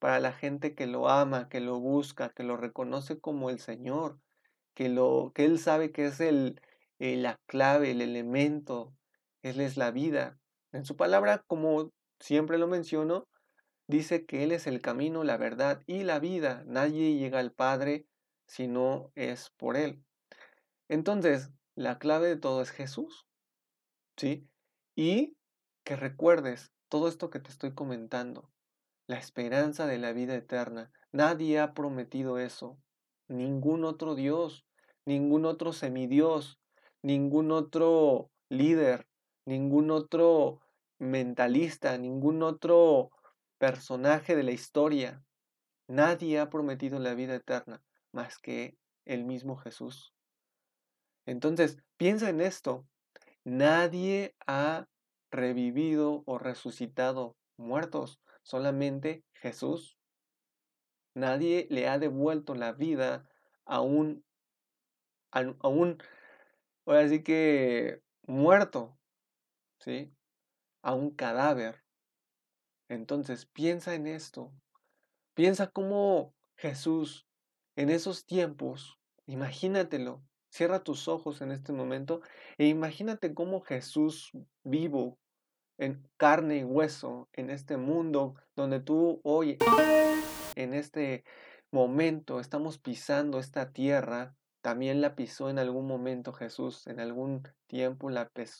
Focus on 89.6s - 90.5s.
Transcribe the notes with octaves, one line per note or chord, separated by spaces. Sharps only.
A#4
A#3
A4
D#4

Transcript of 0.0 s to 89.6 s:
para la gente que lo ama, que lo busca, que lo reconoce como el Señor, que, lo, que Él sabe que es el, eh, la clave, el elemento, Él es la vida. En su palabra, como siempre lo menciono, dice que Él es el camino, la verdad y la vida. Nadie llega al Padre si no es por Él. Entonces, la clave de todo es Jesús. ¿Sí? Y que recuerdes todo esto que te estoy comentando, la esperanza de la vida eterna. Nadie ha prometido eso. Ningún otro Dios, ningún otro semidios, ningún otro líder, ningún otro mentalista, ningún otro personaje de la historia. Nadie ha prometido la vida eterna más que el mismo Jesús. Entonces, piensa en esto. Nadie ha revivido o resucitado muertos, solamente Jesús. Nadie le ha devuelto la vida a un, a, un, ahora sí que muerto, ¿sí? A un cadáver. Entonces piensa en esto. Piensa cómo Jesús en esos tiempos, imagínatelo, cierra tus ojos en este momento e imagínate cómo Jesús vivo en carne y hueso en este mundo donde tú hoy